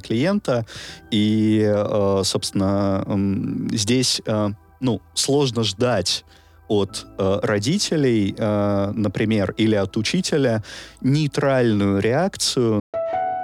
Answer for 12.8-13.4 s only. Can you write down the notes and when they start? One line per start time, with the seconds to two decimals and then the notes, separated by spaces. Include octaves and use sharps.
12.94 E5
13.13 F#5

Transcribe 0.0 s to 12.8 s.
клиента. И, э, собственно, здесь э, ну, сложно ждать от э, родителей, э, например, или от учителя нейтральную реакцию